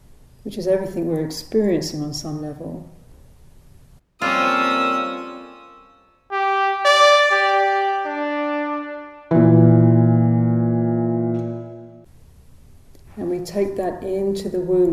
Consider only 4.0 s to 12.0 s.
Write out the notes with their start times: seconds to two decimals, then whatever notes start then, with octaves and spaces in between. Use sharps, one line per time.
4.22 F2 G3 A#3 C#4 F4 D#6 E6
6.32 G4
6.85 D5
7.31 G4
8.06 D4
9.31 A#2 E3